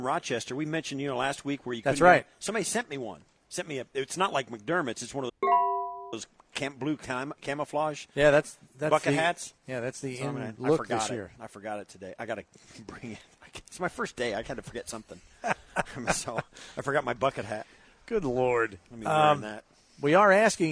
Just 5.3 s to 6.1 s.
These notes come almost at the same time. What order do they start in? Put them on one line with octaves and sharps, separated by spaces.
G4 F5 B5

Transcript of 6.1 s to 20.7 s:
those cam- blue cam- camouflage. Yeah, that's that's bucket the, hats. Yeah, that's the So gonna- I forgot this it. year. I forgot it today. I got to bring it. It's my first day. I had to forget something. so I forgot my bucket hat. Good lord. Let me Um, that. We are asking